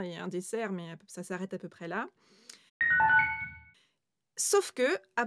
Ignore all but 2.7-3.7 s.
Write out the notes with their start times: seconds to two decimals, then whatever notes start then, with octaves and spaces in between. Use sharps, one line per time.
2.81 A#6
2.90 F#6
3.00 A5
3.09 F#6
3.19 C#7